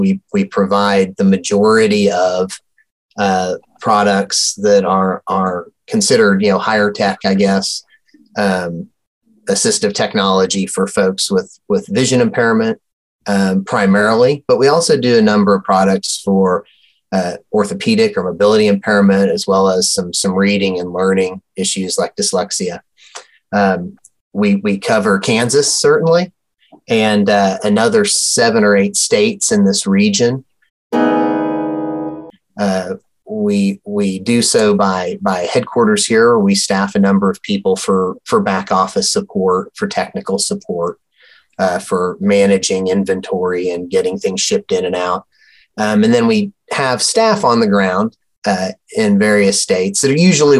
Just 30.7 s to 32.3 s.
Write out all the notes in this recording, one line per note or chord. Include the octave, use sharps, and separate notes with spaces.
D2 E3 B3 D#4 G#4 B4